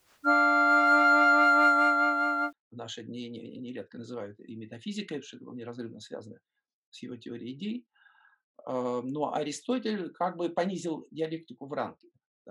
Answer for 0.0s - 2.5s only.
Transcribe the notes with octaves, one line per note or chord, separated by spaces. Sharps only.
D4 F5 F6